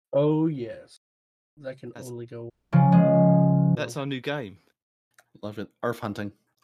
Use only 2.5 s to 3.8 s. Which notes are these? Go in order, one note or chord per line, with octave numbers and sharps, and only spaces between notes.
C#3 F3
F3 G#3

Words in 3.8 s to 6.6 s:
That's our new game. Love it. ARF hunting.